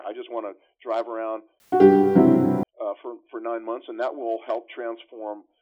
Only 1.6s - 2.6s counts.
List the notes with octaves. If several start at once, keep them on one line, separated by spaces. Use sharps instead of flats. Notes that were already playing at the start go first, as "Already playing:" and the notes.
F#4
G2 G4
F#3 C4 E4